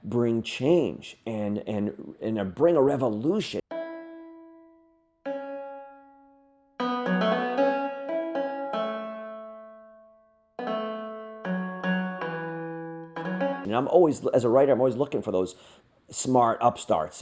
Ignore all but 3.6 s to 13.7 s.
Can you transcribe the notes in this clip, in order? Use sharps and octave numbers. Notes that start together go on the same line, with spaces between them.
E4
C#4
B3
F#3
A3
B3
C#4
E4
C#4
A3
B3
A3
F#3
F#3
E3
E3
F#3
C#4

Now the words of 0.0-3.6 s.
bring change and and and bring a revolution.